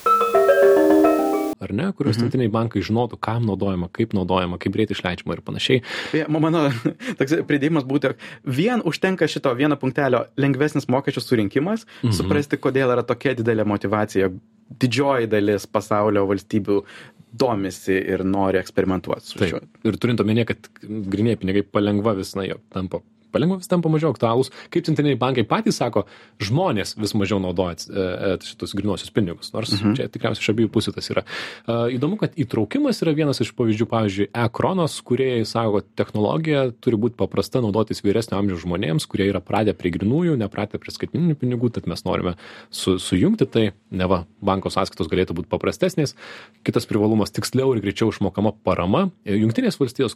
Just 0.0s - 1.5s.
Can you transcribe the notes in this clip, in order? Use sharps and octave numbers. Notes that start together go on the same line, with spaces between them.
A#4 E6
A#4 D#6
G4 E5
A#4 C#5
G4 D#5
D#4 D#5
D#4 D#5
A#4 E5
C#4
G#4